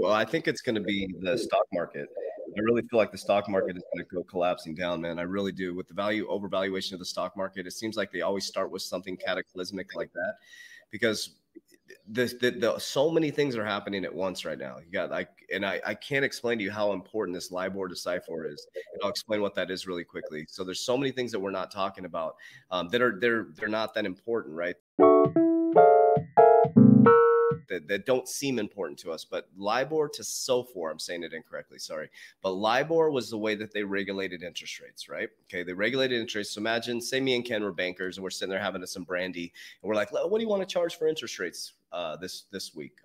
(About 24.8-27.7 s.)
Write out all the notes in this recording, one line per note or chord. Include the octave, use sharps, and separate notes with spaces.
D4 F#4 A4 E5 C#6
E4
G#4 A4 C#5 D#5 F5
A4 A#4 E5 F5 G#5
A#2 C#3 G#3 A#3 C4
A#4 C#6 E6 F#6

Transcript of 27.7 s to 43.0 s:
That that don't seem important to us. But LIBOR to SOFR, I'm saying it incorrectly, sorry. But LIBOR was the way that they regulated interest rates, right? Okay, they regulated interest rates. So imagine, say me and Ken were bankers and we're sitting there having some brandy, and we're like, what do you want to charge for interest rates? Uh, this this week.